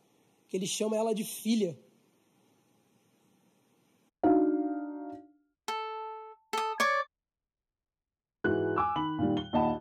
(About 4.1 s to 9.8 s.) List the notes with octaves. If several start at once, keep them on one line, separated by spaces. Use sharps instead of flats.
D4 D#4 F#4 F5
A4
A4 D#6
C#5 D5 C#6
G#2 E3 G#3 F#4 F#6
G#5 D6 E6
D#3 B5 F#7
A#2 D#3 G3
G7
A#1 D#2 D#5 F#5 A5 B5